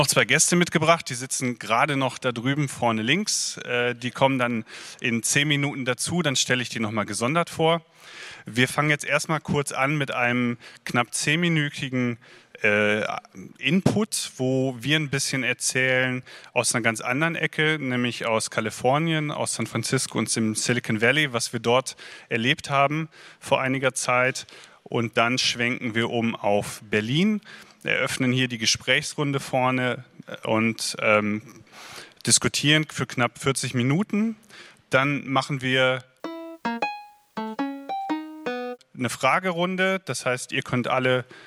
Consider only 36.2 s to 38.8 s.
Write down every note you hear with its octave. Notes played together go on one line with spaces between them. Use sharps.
E4
A#3
G#5
A3
C#4
G5
D#4
B3